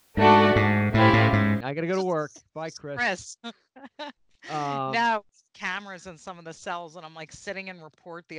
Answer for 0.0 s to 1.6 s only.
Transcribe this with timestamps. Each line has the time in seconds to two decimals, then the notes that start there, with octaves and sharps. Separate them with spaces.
0.17 G#2 A3 D4 F#4 A4 D5
0.56 G#2
0.94 A2 C#4 E4 G4 C5 F5
1.13 A2
1.33 G#2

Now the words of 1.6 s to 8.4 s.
I gotta go to work. Bye, Chris. Chris. Um, no cameras in some of the cells and i'm like sitting in report the